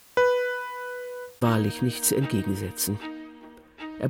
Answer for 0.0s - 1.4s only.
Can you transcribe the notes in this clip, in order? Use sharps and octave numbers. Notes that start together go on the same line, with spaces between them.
B4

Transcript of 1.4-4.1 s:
wahrlich nichts entgegensetzen. Er